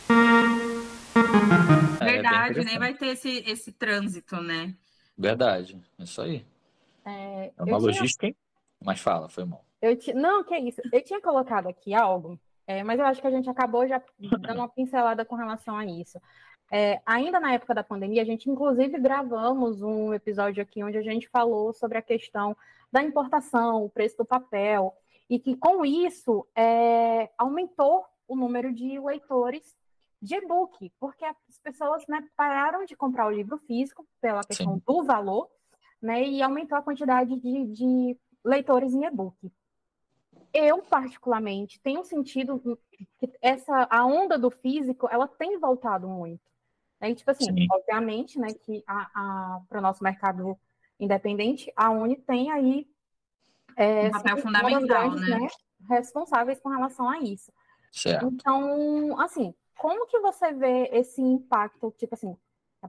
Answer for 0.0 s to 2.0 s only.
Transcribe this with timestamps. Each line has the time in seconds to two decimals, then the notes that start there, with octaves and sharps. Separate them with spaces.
0.10 A#3
1.16 A#3
1.34 G#3
1.51 F3
1.69 D#3